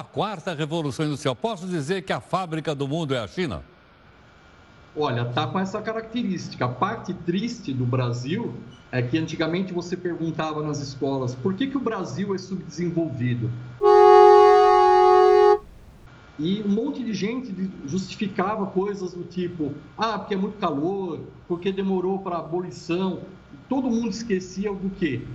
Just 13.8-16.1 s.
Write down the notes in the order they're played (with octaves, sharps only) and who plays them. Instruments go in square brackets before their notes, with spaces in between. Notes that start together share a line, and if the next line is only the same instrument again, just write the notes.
[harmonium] F#4 G#4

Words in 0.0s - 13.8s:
a quarta Revolução Industrial. Posso dizer que a fábrica do mundo é a China? Olha, tá com essa característica. A parte triste do Brasil é que antigamente você perguntava nas escolas por que, que o Brasil é subdesenvolvido.